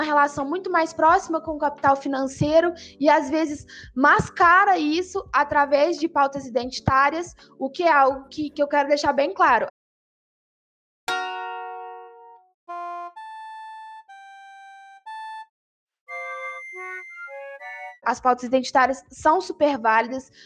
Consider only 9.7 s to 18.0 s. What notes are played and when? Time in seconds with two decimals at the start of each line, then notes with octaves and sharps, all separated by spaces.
11.08 F#4 A#4
12.68 F4
13.16 A5
14.09 G5
15.06 A5
16.09 C5 F5 D6 C7
16.73 F#4
17.11 F6
17.28 C#5 G#5
17.60 D5 F#5 A#5 B6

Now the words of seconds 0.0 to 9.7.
relação muito mais próxima com o capital financeiro e às vezes mascara isso através de pautas identitárias, o que é algo que, que eu quero deixar bem claro.